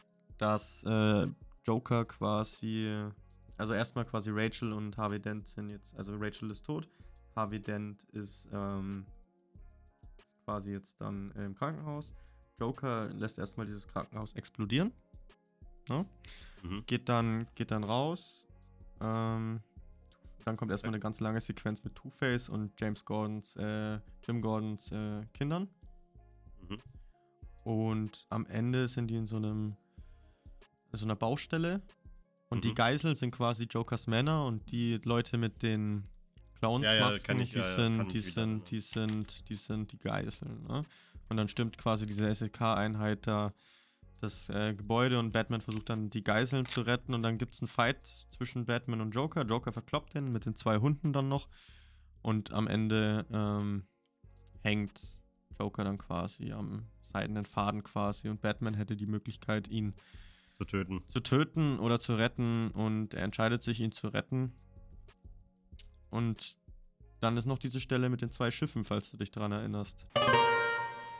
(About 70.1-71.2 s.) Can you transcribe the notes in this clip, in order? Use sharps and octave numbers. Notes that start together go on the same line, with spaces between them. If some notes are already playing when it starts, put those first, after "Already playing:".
D5
G#4
C5
A#4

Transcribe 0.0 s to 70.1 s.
dass äh, Joker quasi, also erstmal quasi Rachel und Harvey Dent sind jetzt, also Rachel ist tot, Harvey Dent ist, ähm, ist quasi jetzt dann im Krankenhaus. Joker lässt erstmal dieses Krankenhaus explodieren. Ne? Mhm. Geht dann, geht dann raus. Ähm, dann kommt erstmal eine ganz lange Sequenz mit Two-Face und James Gordons, äh, Jim Gordons äh, Kindern. Mhm. Und am Ende sind die in so einem in so einer Baustelle. Und die Mhm. Geiseln sind quasi Jokers Männer und die Leute mit den Clownsmasken, Ja, ja, die, ja, sind, die, sind, die sind, die sind die Geiseln. Ne? Und dann stimmt quasi diese SLK-Einheit da das äh, Gebäude und Batman versucht dann die Geiseln zu retten und dann gibt es einen Fight zwischen Batman und Joker. Joker verkloppt den mit den zwei Hunden dann noch und am Ende ähm, hängt Joker dann quasi am seidenen Faden quasi und Batman hätte die Möglichkeit, ihn Zu töten. zu töten oder zu retten und er entscheidet sich, ihn zu retten. Und dann ist noch diese Stelle mit den zwei Schiffen, falls du dich daran erinnerst.